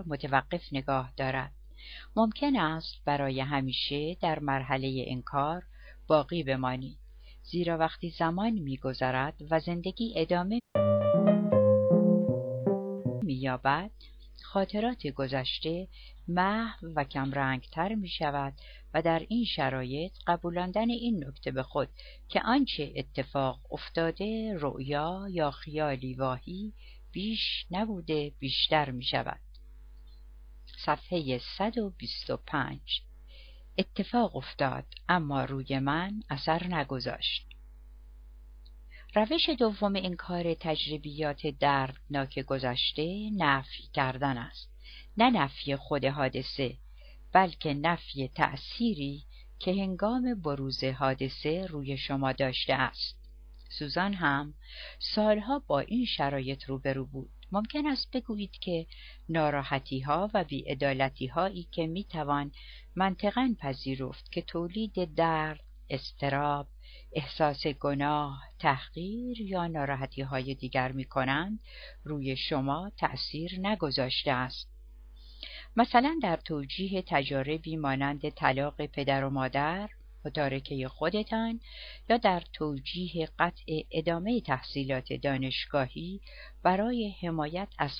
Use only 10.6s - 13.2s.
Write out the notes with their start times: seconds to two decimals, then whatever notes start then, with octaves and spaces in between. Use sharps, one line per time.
10.75 G#2 D5
11.01 D5
11.14 F3 G#3
11.27 D#5
11.52 G#2 C5
11.90 F3 G#3
12.28 B2
12.67 G3
13.05 B2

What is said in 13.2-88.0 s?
مییابد خاطرات گذشته محو و کمرنگتر می شود و در این شرایط قبولاندن این نکته به خود که آنچه اتفاق افتاده رؤیا یا خیالی واهی بیش نبوده بیشتر می شود. صفحه 125 اتفاق افتاد اما روی من اثر نگذاشت. روش دوم انکار تجربیات دردناک گذشته نفی کردن است. نه نفی خود حادثه بلکه نفی تأثیری که هنگام بروز حادثه روی شما داشته است. سوزان هم سالها با این شرایط روبرو بود. ممکن است بگویید که ناراحتی ها و بیعدالتی هایی که می توان منطقا پذیرفت که تولید درد، استراب، احساس گناه، تحقیر یا ناراحتی های دیگر می کنند روی شما تأثیر نگذاشته است. مثلا در توجیه تجاربی مانند طلاق پدر و مادر، متارکه خودتان یا در توجیه قطع ادامه تحصیلات دانشگاهی برای حمایت از